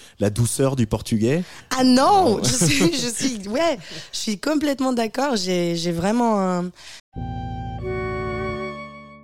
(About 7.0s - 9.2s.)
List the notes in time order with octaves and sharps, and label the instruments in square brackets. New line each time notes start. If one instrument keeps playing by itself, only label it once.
[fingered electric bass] A1 E2 B2 [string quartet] G5
[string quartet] D2 D5 C#6 [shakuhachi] F#4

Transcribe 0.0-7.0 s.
la douceur du portugais. Ah non, je suis, je suis, ouais, je suis complètement d'accord. J'ai, j'ai vraiment, euh,